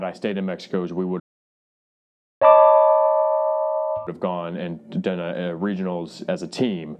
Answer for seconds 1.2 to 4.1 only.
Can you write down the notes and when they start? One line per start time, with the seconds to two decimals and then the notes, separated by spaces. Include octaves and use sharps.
2.42 C#5 D#5 A5 B5 D6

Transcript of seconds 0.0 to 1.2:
I stayed in Mexico, we would